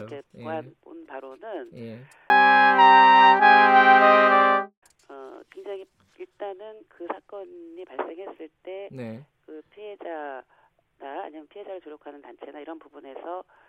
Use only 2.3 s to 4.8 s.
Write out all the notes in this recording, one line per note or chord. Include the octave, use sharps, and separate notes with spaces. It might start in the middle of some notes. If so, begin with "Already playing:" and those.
Already playing: G3 C4 G4 G#5
A#5
G#3 C4 G4 G#5
G5
D#5
D5